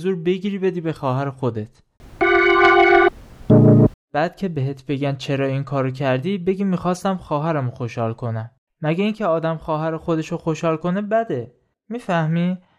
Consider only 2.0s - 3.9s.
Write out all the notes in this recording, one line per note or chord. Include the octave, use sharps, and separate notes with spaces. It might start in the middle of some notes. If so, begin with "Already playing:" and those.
F4 G4 F#5
A#2 D3 G#3